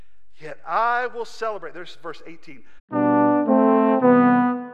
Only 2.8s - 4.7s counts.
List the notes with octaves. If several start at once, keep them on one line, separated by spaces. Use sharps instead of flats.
B2 G3 B3 D4
A3 C4
C3 E3 G3 B3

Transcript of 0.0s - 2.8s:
Yet I will celebrate. There's verse 18.